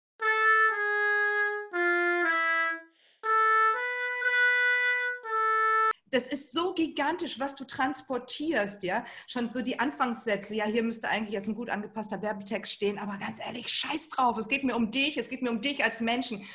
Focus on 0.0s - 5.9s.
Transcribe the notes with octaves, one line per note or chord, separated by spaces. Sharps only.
A4
G#4
F4
E4
A4
B4
B4
A4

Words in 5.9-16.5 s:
das ist so gigantisch, was du transportierst, ja. Schon so die Anfangssätze, ja, hier müsste eigentlich jetzt ein gut angepasster Werbetext stehen, aber ganz ehrlich, scheiß drauf. Es geht mir um dich, es geht mir um dich als Menschen.